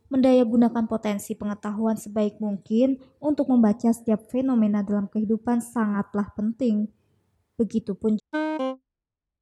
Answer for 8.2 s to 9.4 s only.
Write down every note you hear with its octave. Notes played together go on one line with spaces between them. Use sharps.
D#4
C4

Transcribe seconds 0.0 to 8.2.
mendayagunakan potensi pengetahuan sebaik mungkin untuk membaca setiap fenomena dalam kehidupan sangatlah penting. Begitupun